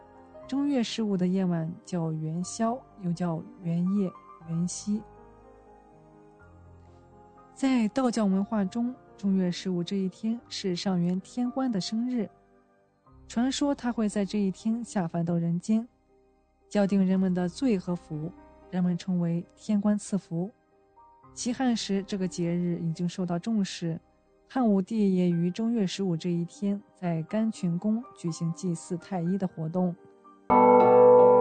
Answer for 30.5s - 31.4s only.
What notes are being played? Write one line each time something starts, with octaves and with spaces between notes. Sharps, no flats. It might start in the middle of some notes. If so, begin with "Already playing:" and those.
Already playing: B2 G3 A4
B2
G3